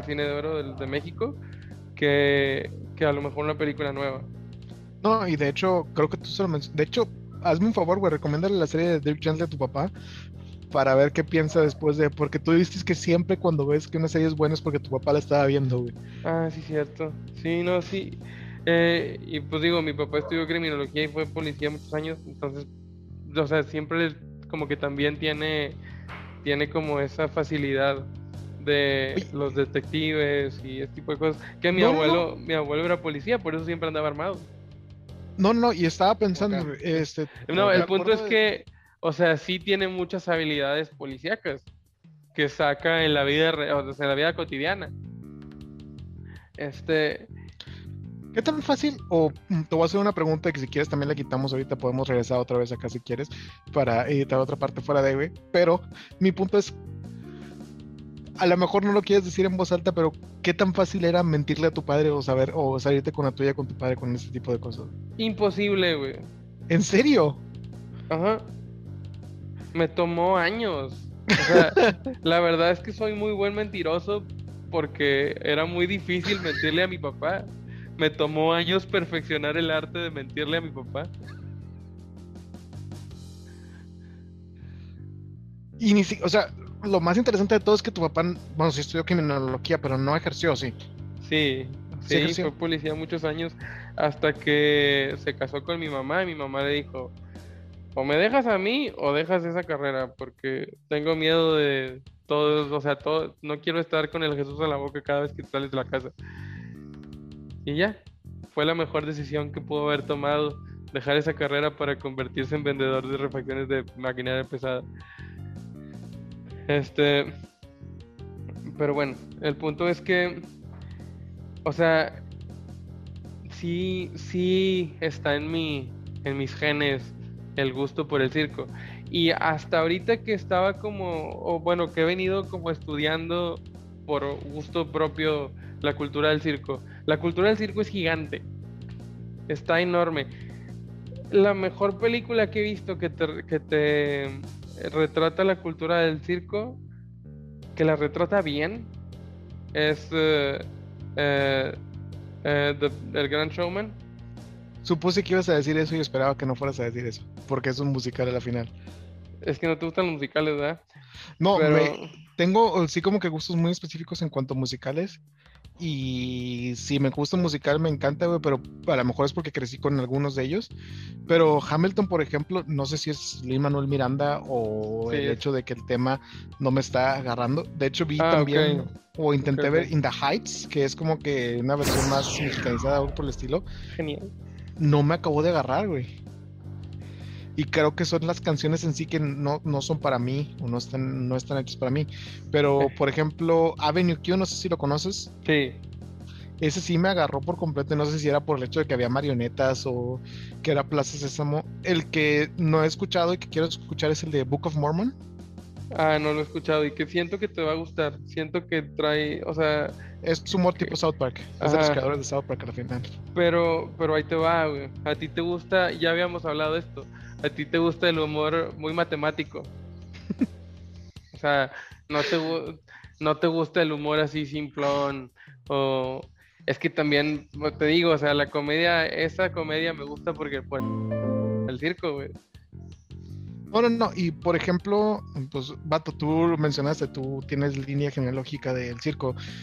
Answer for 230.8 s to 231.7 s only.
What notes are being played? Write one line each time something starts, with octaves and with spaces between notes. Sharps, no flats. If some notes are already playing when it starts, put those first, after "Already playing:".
Already playing: A2 A3 C4 C6
D5
A2 A3 C4 C5
A4